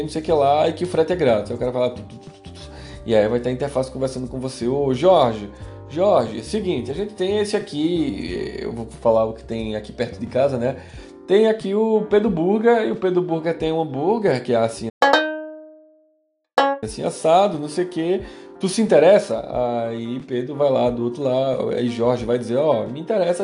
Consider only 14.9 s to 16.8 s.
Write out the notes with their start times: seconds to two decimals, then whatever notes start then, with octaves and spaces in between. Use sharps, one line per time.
15.02 C#4
15.13 D#4
16.58 C#4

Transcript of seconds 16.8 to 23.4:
assim, assado, não sei o que. Tu se interessa? Aí Pedro vai lá do outro lado, aí Jorge vai dizer, ó, oh, me interessa